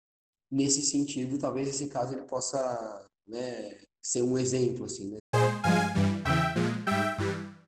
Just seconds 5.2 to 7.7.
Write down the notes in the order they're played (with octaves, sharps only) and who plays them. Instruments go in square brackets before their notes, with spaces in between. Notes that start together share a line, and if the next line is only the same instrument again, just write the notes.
[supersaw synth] A#2 G#3 G#4 C5
G2 F3 G#3 F5 G#5
G2 E3 G3
E2 C#3 E3 E5 G5
A#2 F3 G#3
G#2 G3 E5 G5
G2 E3 G3